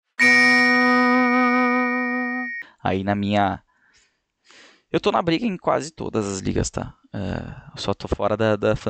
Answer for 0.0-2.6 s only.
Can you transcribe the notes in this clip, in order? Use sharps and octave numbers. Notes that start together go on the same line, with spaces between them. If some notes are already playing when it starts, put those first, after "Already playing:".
B3 A#6 C#7 D7